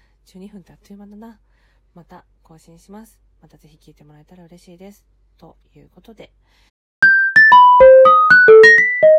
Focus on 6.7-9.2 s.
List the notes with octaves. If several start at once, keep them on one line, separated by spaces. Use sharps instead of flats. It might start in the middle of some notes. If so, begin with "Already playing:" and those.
G6
A6
B5
C5
D#6
F#6
A4
A#6
B6
D#5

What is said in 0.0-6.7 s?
12分ってあっという間だな。また更新します。またぜひ聞いてもらえたら嬉しいです。ということで、